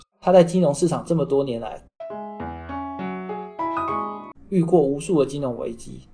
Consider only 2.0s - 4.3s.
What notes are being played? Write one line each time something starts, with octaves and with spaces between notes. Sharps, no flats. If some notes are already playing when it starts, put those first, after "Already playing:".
Already playing: E5
G#3
E2
C#4
F#3
G#4
E4 B5
D#6
G#3 C#6